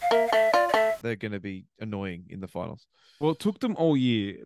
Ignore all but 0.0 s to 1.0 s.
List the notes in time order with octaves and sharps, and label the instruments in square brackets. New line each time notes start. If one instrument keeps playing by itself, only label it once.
[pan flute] F5
[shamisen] A#3 [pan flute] E5
[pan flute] F5
[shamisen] A3 [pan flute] E5
[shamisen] F4 [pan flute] D5
[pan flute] D5
[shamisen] A3 [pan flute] E5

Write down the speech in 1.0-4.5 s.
They're going to be annoying in the finals. Well, it took them all year.